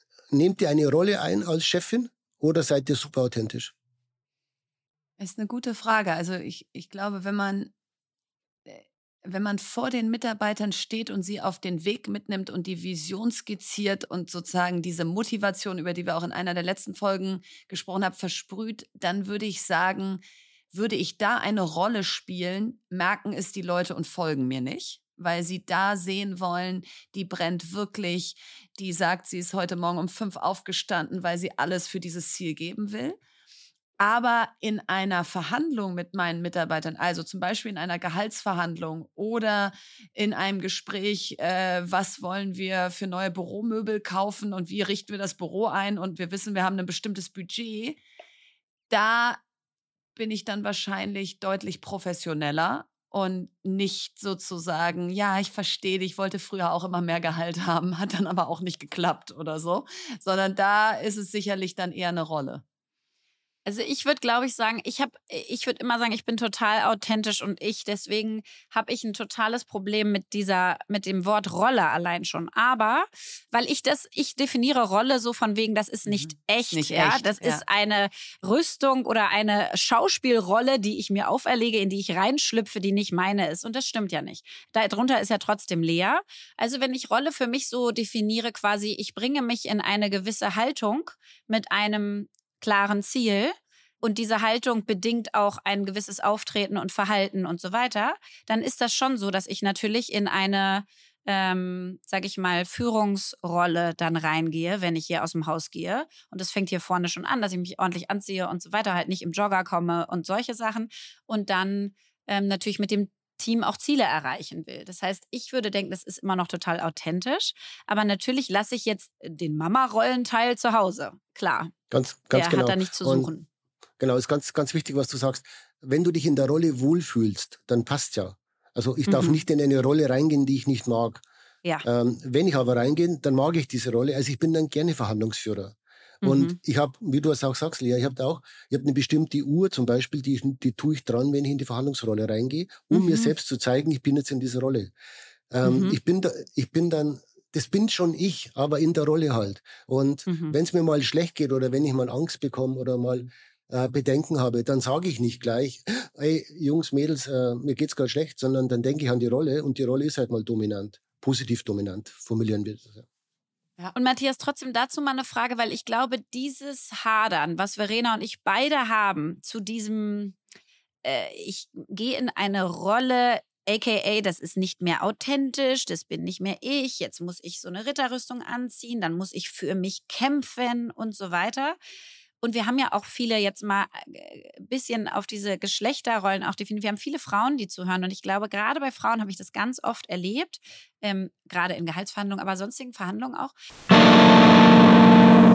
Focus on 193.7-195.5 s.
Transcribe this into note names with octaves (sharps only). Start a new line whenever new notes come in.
F#3 A3 A#3 D4 D#4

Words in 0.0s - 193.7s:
nehmt ihr eine Rolle ein als Chefin oder seid ihr super authentisch? Ist eine gute Frage. Also ich, ich glaube, wenn man, wenn man vor den Mitarbeitern steht und sie auf den Weg mitnimmt und die Vision skizziert und sozusagen diese Motivation, über die wir auch in einer der letzten Folgen gesprochen haben, versprüht, dann würde ich sagen, würde ich da eine Rolle spielen, merken es die Leute und folgen mir nicht weil sie da sehen wollen, die brennt wirklich, die sagt, sie ist heute Morgen um fünf aufgestanden, weil sie alles für dieses Ziel geben will. Aber in einer Verhandlung mit meinen Mitarbeitern, also zum Beispiel in einer Gehaltsverhandlung oder in einem Gespräch, äh, was wollen wir für neue Büromöbel kaufen und wie richten wir das Büro ein und wir wissen, wir haben ein bestimmtes Budget, da bin ich dann wahrscheinlich deutlich professioneller und nicht sozusagen, ja, ich verstehe dich, ich wollte früher auch immer mehr Gehalt haben, hat dann aber auch nicht geklappt oder so, sondern da ist es sicherlich dann eher eine Rolle. Also ich würde, glaube ich, sagen, ich habe, ich würde immer sagen, ich bin total authentisch und ich. Deswegen habe ich ein totales Problem mit dieser, mit dem Wort Rolle allein schon. Aber weil ich das, ich definiere Rolle so von wegen, das ist nicht mhm. echt, nicht ja, echt, das ja. ist eine Rüstung oder eine Schauspielrolle, die ich mir auferlege, in die ich reinschlüpfe, die nicht meine ist. Und das stimmt ja nicht. Darunter ist ja trotzdem leer. Also wenn ich Rolle für mich so definiere, quasi, ich bringe mich in eine gewisse Haltung mit einem klaren Ziel und diese Haltung bedingt auch ein gewisses Auftreten und Verhalten und so weiter, dann ist das schon so, dass ich natürlich in eine ähm, sage ich mal, Führungsrolle dann reingehe, wenn ich hier aus dem Haus gehe. Und das fängt hier vorne schon an, dass ich mich ordentlich anziehe und so weiter, halt nicht im Jogger komme und solche Sachen. Und dann ähm, natürlich mit dem Team auch Ziele erreichen will. Das heißt, ich würde denken, das ist immer noch total authentisch. Aber natürlich lasse ich jetzt den Mama-Rollenteil zu Hause. Klar. Ganz, ganz Der genau. hat da nicht zu suchen. Und genau, ist ganz, ganz wichtig, was du sagst. Wenn du dich in der Rolle wohlfühlst, dann passt ja. Also ich darf mhm. nicht in eine Rolle reingehen, die ich nicht mag. Ja. Ähm, wenn ich aber reingehe, dann mag ich diese Rolle. Also ich bin dann gerne Verhandlungsführer. Und mhm. ich habe, wie du es auch sagst, Lea, ich habe auch, ich habe eine bestimmte Uhr zum Beispiel, die, die tue ich dran, wenn ich in die Verhandlungsrolle reingehe, um mhm. mir selbst zu zeigen, ich bin jetzt in dieser Rolle. Ähm, mhm. Ich bin da, ich bin dann das bin schon ich, aber in der Rolle halt. Und mhm. wenn es mir mal schlecht geht oder wenn ich mal Angst bekomme oder mal äh, Bedenken habe, dann sage ich nicht gleich, ey Jungs, Mädels, äh, mir geht's gerade schlecht, sondern dann denke ich an die Rolle und die Rolle ist halt mal dominant, positiv dominant, formulieren wir das. Ja. Ja. Und Matthias, trotzdem dazu mal eine Frage, weil ich glaube, dieses Hadern, was Verena und ich beide haben, zu diesem, äh, ich gehe in eine Rolle, AKA, das ist nicht mehr authentisch, das bin nicht mehr ich, jetzt muss ich so eine Ritterrüstung anziehen, dann muss ich für mich kämpfen und so weiter. Und wir haben ja auch viele jetzt mal ein äh, bisschen auf diese Geschlechterrollen auch definiert. Wir haben viele Frauen, die zuhören. Und ich glaube, gerade bei Frauen habe ich das ganz oft erlebt, ähm, gerade in Gehaltsverhandlungen, aber sonstigen Verhandlungen auch,